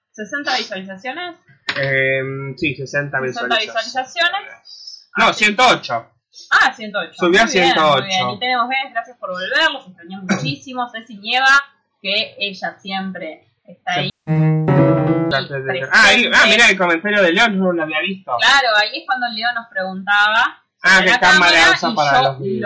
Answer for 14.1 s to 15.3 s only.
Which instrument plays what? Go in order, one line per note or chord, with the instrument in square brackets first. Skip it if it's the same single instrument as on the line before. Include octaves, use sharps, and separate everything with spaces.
[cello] D#3
[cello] C#3 [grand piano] F#3
[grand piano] E3
E3
D#3
E3